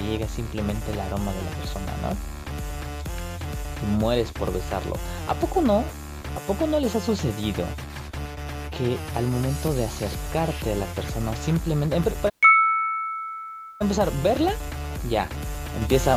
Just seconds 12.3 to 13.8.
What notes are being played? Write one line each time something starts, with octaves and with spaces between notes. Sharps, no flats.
E6 C#7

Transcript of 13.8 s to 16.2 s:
empezar, verla, ya, empieza